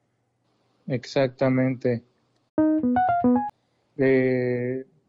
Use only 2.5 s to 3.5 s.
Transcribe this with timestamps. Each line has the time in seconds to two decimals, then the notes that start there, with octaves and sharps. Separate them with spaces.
2.58 D#4
2.83 B3
2.96 F#5
3.09 F5
3.24 B3
3.36 G#5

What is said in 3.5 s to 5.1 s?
Eh,